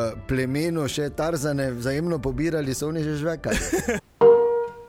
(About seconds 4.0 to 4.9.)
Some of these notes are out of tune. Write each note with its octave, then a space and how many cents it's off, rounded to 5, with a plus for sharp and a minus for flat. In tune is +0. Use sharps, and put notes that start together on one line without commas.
A#4 +20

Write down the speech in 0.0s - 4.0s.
plemenu še tarzane vzajemno pobirali, so oni že žvekali.